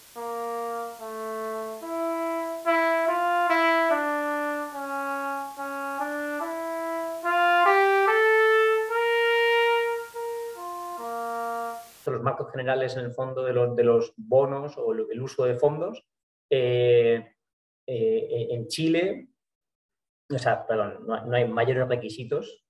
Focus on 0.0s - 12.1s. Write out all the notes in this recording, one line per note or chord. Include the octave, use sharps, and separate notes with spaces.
A#3
A3
E4
E4
F4
E4
D4
C#4
C#4
D4
E4
F4
G4
A4
A#4
A#4
F4
A#3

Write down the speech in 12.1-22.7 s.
o los marcos generales en el fondo de los, de los bonos o el uso de fondos. Eh, eh, en Chile, o sea, perdón, no, hay mayores requisitos.